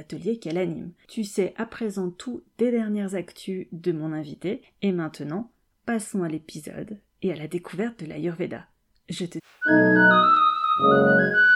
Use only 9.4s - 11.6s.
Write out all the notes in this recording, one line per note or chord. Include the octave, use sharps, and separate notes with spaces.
F#6
B2 F#3 A3 D#4 G#6
F#6
D#6
E6
D#6
E6
D#6
F#1 F#2 C#3 G#3 D#6
F#6
F#6
G#6
F#6